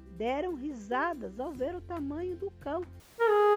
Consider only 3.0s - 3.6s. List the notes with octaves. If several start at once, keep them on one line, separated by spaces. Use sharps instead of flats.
A#4
G#4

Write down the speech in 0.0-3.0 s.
deram risadas ao ver o tamanho do cão